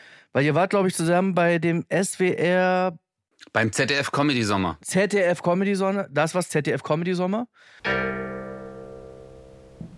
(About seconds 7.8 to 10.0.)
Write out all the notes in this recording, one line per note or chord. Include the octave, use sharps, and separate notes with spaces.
C2 G3 B3 A4 A#4 G#5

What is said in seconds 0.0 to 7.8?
Weil ihr wart, glaube ich, zusammen bei dem SWR. Beim ZDF Comedy Sommer. ZDF Comedy Sommer. Das war ZDF Comedy Sommer.